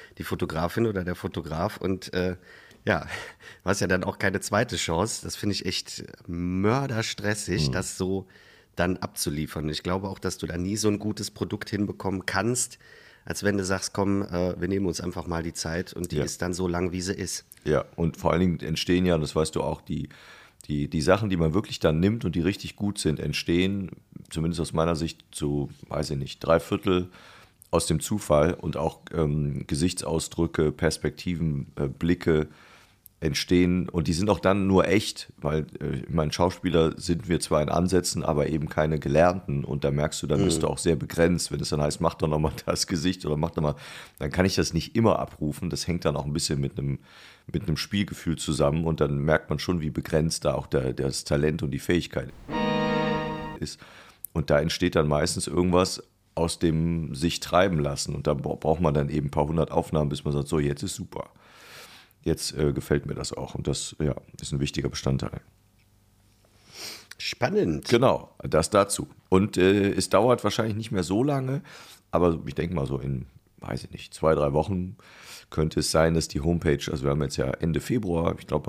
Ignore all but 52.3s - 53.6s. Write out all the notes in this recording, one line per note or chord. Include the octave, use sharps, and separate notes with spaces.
D#3 G#3 A#3 B3 A#5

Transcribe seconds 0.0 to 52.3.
die Fotografin oder der Fotograf und äh, ja, du hast ja dann auch keine zweite Chance. Das finde ich echt mörderstressig, das so dann abzuliefern. Ich glaube auch, dass du da nie so ein gutes Produkt hinbekommen kannst, als wenn du sagst, komm, äh, wir nehmen uns einfach mal die Zeit und die Ja. ist dann so lang, wie sie ist. Ja, und vor allen Dingen entstehen ja, und das weißt du auch, die, die, die Sachen, die man wirklich dann nimmt und die richtig gut sind, entstehen, zumindest aus meiner Sicht, zu, weiß ich nicht, drei Viertel aus dem Zufall und auch ähm, Gesichtsausdrücke, Perspektiven, äh, Blicke, entstehen. Und die sind auch dann nur echt, weil äh, ich meine, Schauspieler sind wir zwar in Ansätzen, aber eben keine Gelernten. Und da merkst du, dann bist du auch sehr begrenzt, wenn es dann heißt, mach doch nochmal das Gesicht oder mach doch mal, dann kann ich das nicht immer abrufen, das hängt dann auch ein bisschen mit einem mit einem Spielgefühl zusammen. Und dann merkt man schon, wie begrenzt da auch der, das Talent und die Fähigkeit